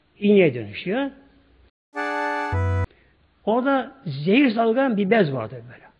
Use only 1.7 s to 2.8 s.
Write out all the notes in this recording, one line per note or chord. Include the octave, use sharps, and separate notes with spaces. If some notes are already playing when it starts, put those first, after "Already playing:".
D4 G#4 D5 F#5 A5
F#2 B3 E4 B4